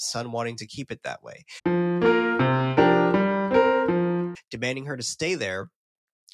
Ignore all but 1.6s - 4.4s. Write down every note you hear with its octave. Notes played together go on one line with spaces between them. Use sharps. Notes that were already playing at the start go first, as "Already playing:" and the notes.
F3
A#3 F4 A#4
C3
F3 D4 G4 A#4
G3
C4 A#4
F3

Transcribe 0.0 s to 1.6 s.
Sun wanting to keep it that way,